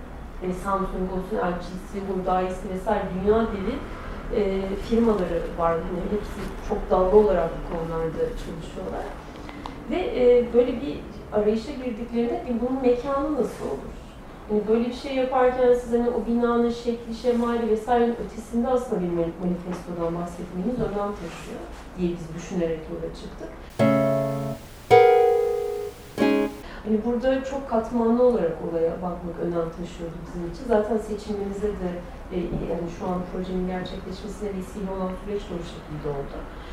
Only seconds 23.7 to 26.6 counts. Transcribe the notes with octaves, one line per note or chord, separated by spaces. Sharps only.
C#3 A3 E5
G#4 A#4 B4 F#5 G5
G#3 C#4 D#4 G#4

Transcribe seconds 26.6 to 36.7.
Hani burada çok katmanlı olarak olaya bakmak önem taşıyordu bizim için. Zaten seçimimize de e, yani şu an projenin gerçekleşmesine vesile olan süreç de o şekilde oldu.